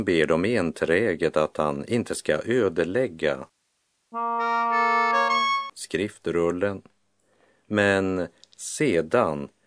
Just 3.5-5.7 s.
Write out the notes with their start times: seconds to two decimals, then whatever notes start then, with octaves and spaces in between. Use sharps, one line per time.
4.14 A#3
4.39 A#4
4.72 A4
5.13 C#5
5.30 C#6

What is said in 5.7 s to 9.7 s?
skriftrullen. Men sedan